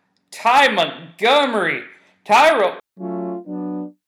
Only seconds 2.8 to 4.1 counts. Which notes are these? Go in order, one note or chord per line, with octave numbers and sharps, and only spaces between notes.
F#3 A3 C#4 F4
F#3 B3 D4